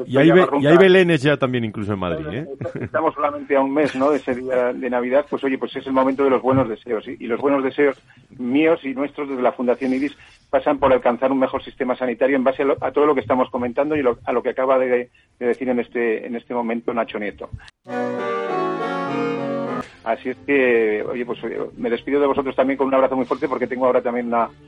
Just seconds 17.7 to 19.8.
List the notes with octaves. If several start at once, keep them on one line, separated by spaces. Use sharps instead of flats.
B2 F#3 B3 D4
G3 A#3 D4 G4
E3 A3 C#4 F#4
F3 A#3 C#4 F#4 A4
C#3 F3 A#3 D#4
C#3 F#3 A#3
C3 F3 G#3 B3